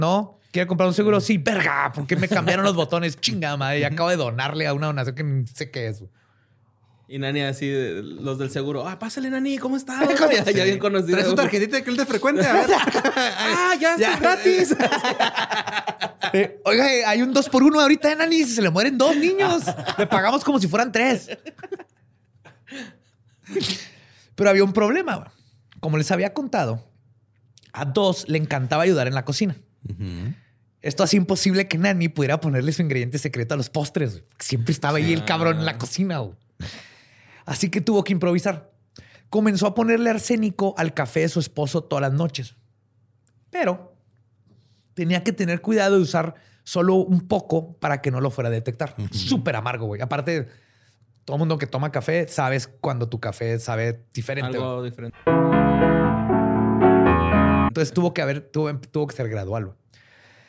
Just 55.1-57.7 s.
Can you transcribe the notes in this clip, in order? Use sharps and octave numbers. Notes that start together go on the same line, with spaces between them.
C#3 E3
C#2
C#3 E3
A2
F#3 A3 C#4 F#4
A2
F#3 A3 C#4 F#4
E2
C#3 G#3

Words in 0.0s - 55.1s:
No. ¿Quiere comprar un seguro? Sí, verga, porque me cambiaron los botones. Chinga, madre. Y acabo de donarle a una donación que ni sé qué es. Y Nani así, de- los del seguro. Ah, pásale, Nani, ¿cómo está? ya, ya bien conocido. Trae su tarjetita de cliente frecuente. A ver. ah, ya está gratis. Eh, oiga, eh, hay un dos por uno ahorita, Nani. Se le mueren dos niños. Le pagamos como si fueran tres. Pero había un problema. Como les había contado, a dos le encantaba ayudar en la cocina. Esto hacía imposible que Nani pudiera ponerle su ingrediente secreto a los postres. Siempre estaba ahí el cabrón en la cocina. Así que tuvo que improvisar. Comenzó a ponerle arsénico al café de su esposo todas las noches. Pero tenía que tener cuidado de usar solo un poco para que no lo fuera a detectar. Súper amargo, güey. Aparte, todo mundo que toma café sabes cuando tu café sabe diferente. Algo diferente.